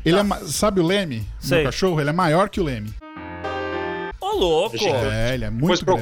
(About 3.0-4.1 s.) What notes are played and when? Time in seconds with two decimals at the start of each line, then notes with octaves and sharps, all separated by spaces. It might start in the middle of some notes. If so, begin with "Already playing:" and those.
Already playing: D#4
3.16 F2
3.44 D#4 G4 C5
3.72 F3